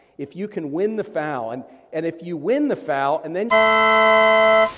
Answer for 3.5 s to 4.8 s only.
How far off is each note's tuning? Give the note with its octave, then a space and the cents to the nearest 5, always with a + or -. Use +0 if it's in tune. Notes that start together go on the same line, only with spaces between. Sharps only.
A3 +0 E5 +0 C6 -35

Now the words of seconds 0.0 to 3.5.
if you can win the foul, and, and if you win the foul, and then